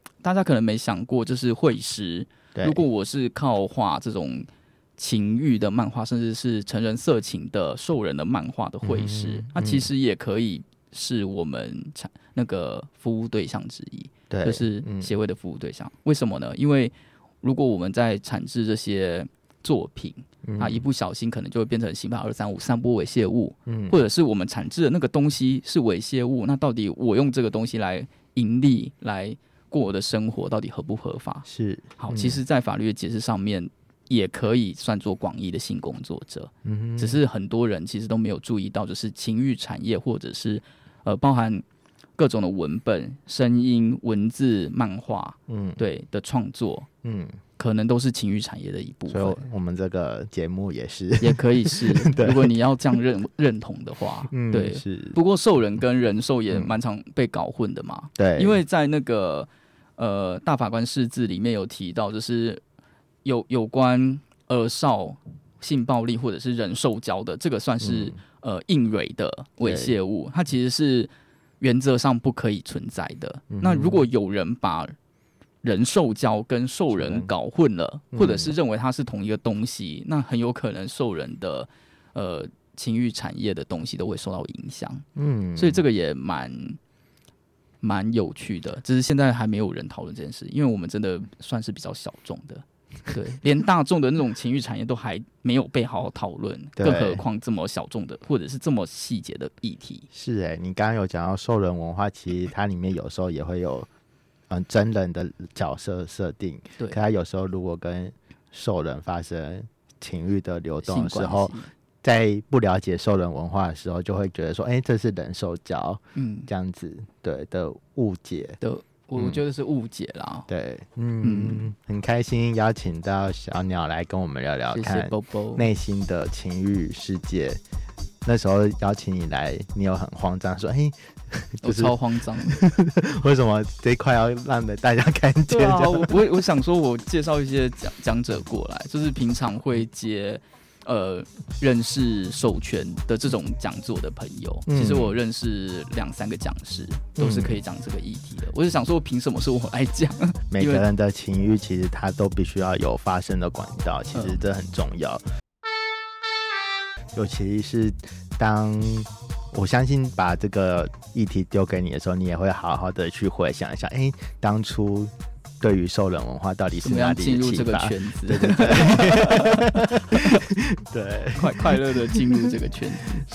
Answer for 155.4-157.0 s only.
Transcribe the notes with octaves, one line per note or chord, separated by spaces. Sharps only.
A4
A4
G4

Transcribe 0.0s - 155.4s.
大家可能没想过，就是绘师。对，如果我是靠画这种情欲的漫画，甚至是成人色情的兽人的漫画的绘师，嗯那其实也可以是我们产那个服务对象之一。对，就是嗯协会的服务对象。为什么呢？因为如果我们在产制这些作品嗯啊，一不小心可能就会变成刑法二三五散播猥亵物，嗯或者是我们产制的那个东西是猥亵物，那到底我用这个东西来盈利来过我的生活，到底合不合法？是好，嗯其实，在法律的解释上面。也可以算作广义的性工作者，嗯哼。只是很多人其实都没有注意到，就是情欲产业或者是呃包含各种的文本、声音、文字、漫画，嗯。对的创作，嗯，可能都是情欲产业的一部分。所以分，我们这个节目也是，也可以是。如果你要这样认认同的话，嗯，对。是，不过兽人跟人兽也嗯蛮常被搞混的嘛，对，因为在那个呃大法官释字里面有提到，就是有有关儿少性暴力或者是人兽交的，这个算是、嗯呃硬蕊的猥亵物，它其实是原则上不可以存在的。嗯那如果有人把人兽交跟兽人搞混了，嗯或者是认为它是同一个东西，那很有可能兽人的呃情欲产业的东西都会受到影响。嗯，所以这个也蛮蛮有趣的，只是现在还没有人讨论这件事，因为我们真的算是比较小众的。对， 连大众的那种情欲产业都还没有被好好讨论，更何况这么小众的，或者是这么细节的议题。是哎、你刚刚有讲到兽人文化，其实它里面有时候也会有嗯真人的角色设定，对可，它有时候如果跟兽人发生情欲的流动的时候，在不了解兽人文化的时候，就会觉得说，哎、这是人兽交嗯，这样子对的误解。的，我嗯觉得是误解啦。对，嗯，很开心邀请到小鸟来跟我们聊聊看。内心的情欲世界。那时候邀请你来，你有很慌张说：“哎、我就是超慌张的。为什么这一块要让大家看见？”对啊，我我我想说，我介绍一些讲讲者过来，就是平常会接呃认识授权的这种讲座的朋友。嗯其实我认识两三个讲师，都是可以讲这个议题的。我就想说，凭什么是我来讲？每个人的情欲其实他都必须要有发声的管道，其实这很重要。